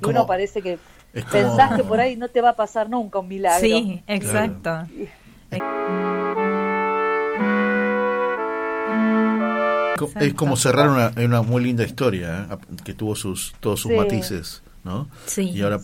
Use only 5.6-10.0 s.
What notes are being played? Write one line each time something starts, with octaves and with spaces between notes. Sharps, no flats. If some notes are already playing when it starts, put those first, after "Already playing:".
Already playing: A3 C#4 E4 G#4
F#3
G3 D4 F#4 A4
G#3 C#4 F#4 B4
C#4 E4 A4
A3
F4 A4 D5 F5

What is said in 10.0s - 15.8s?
co- Exacto. es como cerrar una, una muy linda historia, ¿eh? que tuvo sus todos sus Sí. matices, ¿no? Sí. Y ahora Sí.